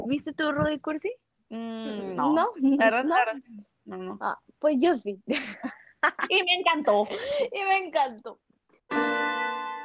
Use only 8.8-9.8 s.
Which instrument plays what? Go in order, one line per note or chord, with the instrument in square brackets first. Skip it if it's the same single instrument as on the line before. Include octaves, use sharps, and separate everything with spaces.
[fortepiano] A#3 D4 [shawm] B4 [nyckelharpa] A5 C6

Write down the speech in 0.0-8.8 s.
¿Viste tú Rudy Cursi? Mm, no. No, no. no, no. Ah, pues yo sí. Y me encantó. y me encantó.